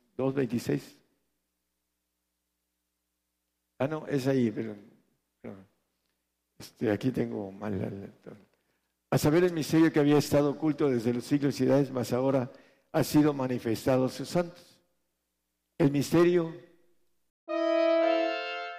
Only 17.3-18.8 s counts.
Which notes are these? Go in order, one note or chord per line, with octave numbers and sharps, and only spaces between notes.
E4 D#5
A4 C5 F5